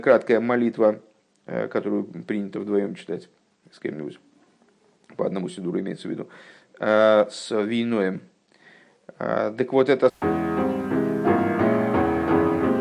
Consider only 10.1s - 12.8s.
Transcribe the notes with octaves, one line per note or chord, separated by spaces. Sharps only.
E2 C#3 E3 G#3
G#2 G3 C4
C3 E3 G#3
G#1 G2 E3 A#3 F4
A#1 A#2 G#3 C#4 E4
E1 E2 C#3 E3
G1 F2 C#3 E3
A#2 G#3 C4 G4